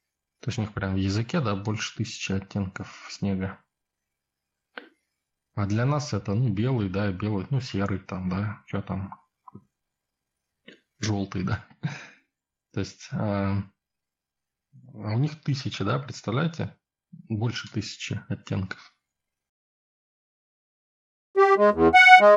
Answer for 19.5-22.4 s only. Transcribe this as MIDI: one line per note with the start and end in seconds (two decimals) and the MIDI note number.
21.37 21.54 67
21.57 21.70 56
21.73 21.88 40
21.94 22.19 78
22.20 22.34 56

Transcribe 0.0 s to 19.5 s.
То есть у них прям в языке, да, больше тысячи оттенков снега. А для нас это, ну, белый, да, белый, ну, серый там, да, что там, желтый, да. То есть а у них тысячи, да, представляете? Больше тысячи оттенков.